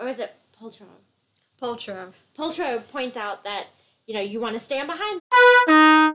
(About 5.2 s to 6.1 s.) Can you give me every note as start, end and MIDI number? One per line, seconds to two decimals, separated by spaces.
5.31 5.60 71
5.67 6.05 63